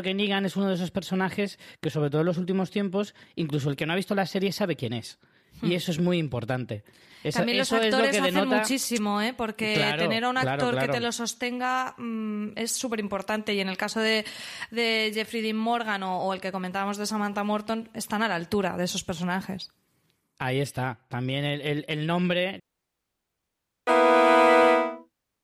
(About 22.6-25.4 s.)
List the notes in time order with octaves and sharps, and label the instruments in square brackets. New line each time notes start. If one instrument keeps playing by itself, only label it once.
[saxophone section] A#3 B3 E4 B4